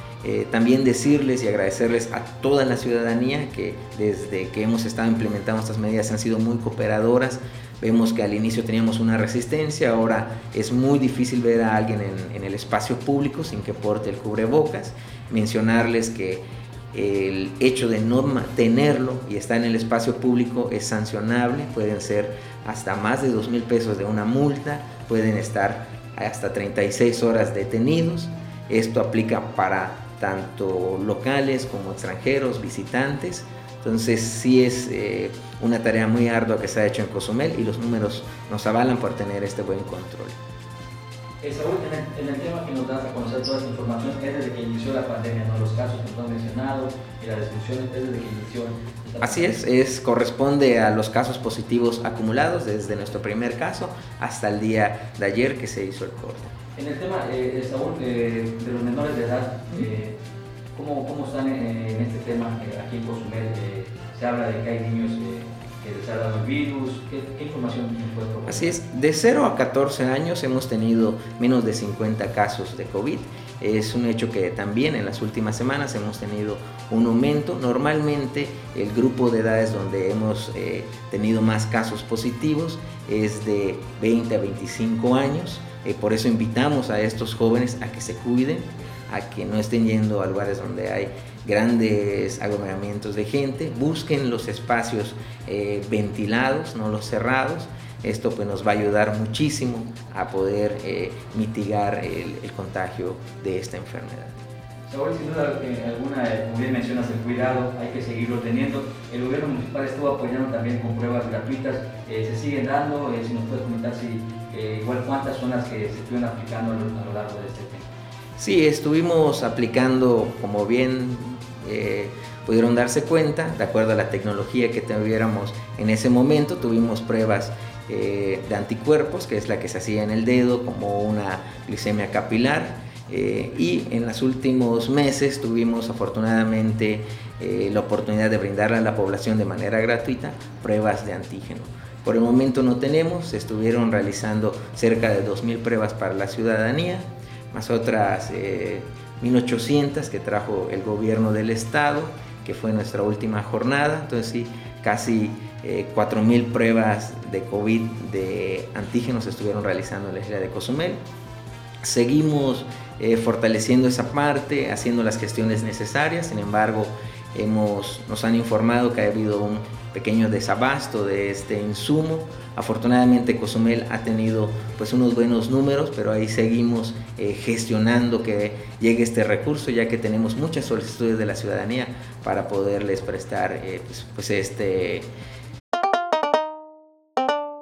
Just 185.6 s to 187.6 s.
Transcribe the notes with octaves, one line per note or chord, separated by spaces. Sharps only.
F4
G4
F4
D#4
D4
D#4
C4
D4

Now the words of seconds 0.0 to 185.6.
Eh, también decirles y agradecerles a toda la ciudadanía que desde que hemos estado implementando estas medidas han sido muy cooperadoras, Vemos que al inicio teníamos una resistencia, ahora es muy difícil ver a alguien en, el espacio público sin que porte el cubrebocas. Mencionarles que el hecho de no tenerlo y estar en el espacio público es sancionable, pueden ser hasta más de 2 mil pesos de una multa, pueden estar hasta 36 horas detenidos. Esto aplica para tanto locales como extranjeros, visitantes. Entonces sí es eh, una tarea muy ardua que se ha hecho en Cozumel y los números nos avalan por tener este buen control. Eh, Saúl, en el, tema que nos das a conocer toda esta información es desde que inició la pandemia, ¿no? Los casos que tú has mencionado y las defunciones es desde que inició. Así es, es, corresponde a los casos positivos acumulados desde nuestro primer caso hasta el día de ayer que se hizo el corte. En el tema, eh, Saúl, eh, de los menores de edad, eh, ¿cómo, ¿cómo, están en, este tema aquí en Cozumel? se habla de que hay niños que el virus? ¿Qué, información puede Así es, de 0 a 14 años hemos tenido menos de 50 casos de COVID. Es un hecho que también en las últimas semanas hemos tenido un aumento. Normalmente el grupo de edades donde hemos eh, tenido más casos positivos es de 20 a 25 años. Eh, por eso invitamos a estos jóvenes a que se cuiden, a que no estén yendo a lugares donde hay grandes aglomeramientos de gente, busquen los espacios eh, ventilados, no los cerrados. Esto pues, nos va a ayudar muchísimo a poder eh, mitigar el, contagio de esta enfermedad. Saúl, sin duda eh, alguna, como bien mencionas, el cuidado hay que seguirlo teniendo. El gobierno municipal estuvo apoyando también con pruebas gratuitas. ¿Se siguen dando? si nos puedes comentar si, igual cuántas son las que se estuvieron aplicando a lo largo de este tiempo. Sí, estuvimos aplicando, como bien eh, pudieron darse cuenta, de acuerdo a la tecnología que tuviéramos en ese momento, tuvimos pruebas eh, de anticuerpos, que es la que se hacía en el dedo, como una glicemia capilar. Eh, y en los últimos meses tuvimos afortunadamente la oportunidad de brindarle a la población de manera gratuita pruebas de antígeno. Por el momento no tenemos, se estuvieron realizando cerca de 2.000 pruebas para la ciudadanía más otras 1800 eh, que trajo el gobierno del estado, que fue nuestra última jornada. Entonces sí, casi 4.000 eh, pruebas de COVID de antígenos estuvieron realizando en la isla de Cozumel. Seguimos eh, fortaleciendo esa parte, haciendo las gestiones necesarias, sin embargo, hemos, nos han informado que ha habido un pequeño desabasto de este insumo. Afortunadamente Cozumel ha tenido pues unos buenos números, pero ahí seguimos eh, gestionando que llegue este recurso, ya que tenemos muchas solicitudes de la ciudadanía para poderles prestar eh, pues, pues, este,